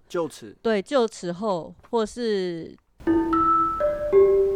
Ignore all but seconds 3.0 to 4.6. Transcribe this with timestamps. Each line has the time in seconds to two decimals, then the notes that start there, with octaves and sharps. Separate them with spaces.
3.07 E4
3.33 E6
3.80 D5
4.13 G4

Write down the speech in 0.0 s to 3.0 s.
臼齿，对，臼齿后或是